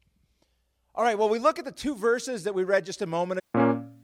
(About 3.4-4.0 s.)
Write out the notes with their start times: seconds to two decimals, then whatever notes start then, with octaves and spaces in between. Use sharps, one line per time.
3.54 A#2
3.57 C#4
3.60 A#3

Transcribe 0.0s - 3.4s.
All right, well, we look at the two verses that we read just a moment